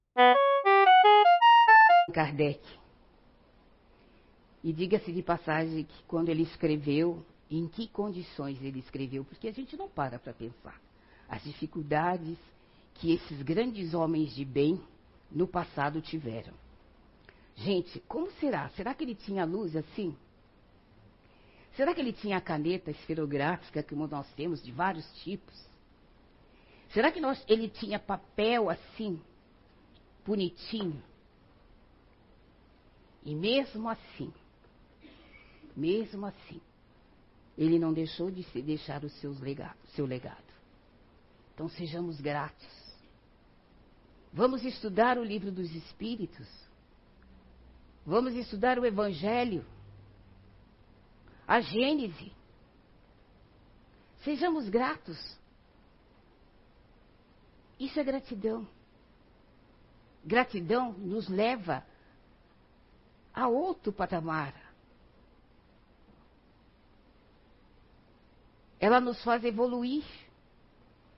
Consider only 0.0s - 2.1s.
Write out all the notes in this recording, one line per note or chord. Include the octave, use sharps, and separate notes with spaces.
B3
C#5
G4
F#5
G#4
F5
A#5
A5
F5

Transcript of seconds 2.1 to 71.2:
Kardec e diga-se de passagem que quando ele escreveu, em que condições ele escreveu, porque a gente não para para pensar. As dificuldades que esses grandes homens de bem no passado tiveram. Gente, como será? Será que ele tinha luz assim? Será que ele tinha a caneta esferográfica, como nós temos, de vários tipos? Será que nós, ele tinha papel assim, bonitinho? E mesmo assim, mesmo assim, ele não deixou de se deixar o seu legado, seu legado. Então sejamos gratos. Vamos estudar o livro dos Espíritos. Vamos estudar o Evangelho. A Gênese. Sejamos gratos. Isso é gratidão. Gratidão nos leva a outro patamar. Ela nos faz evoluir.